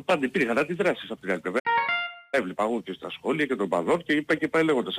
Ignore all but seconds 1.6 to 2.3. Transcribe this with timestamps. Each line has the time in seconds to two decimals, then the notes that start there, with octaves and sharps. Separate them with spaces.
1.67 A#4
1.78 C#5
1.89 F5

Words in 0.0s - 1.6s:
Πάντα υπήρχαν αντιδράσεις από την άλλη πλευρά.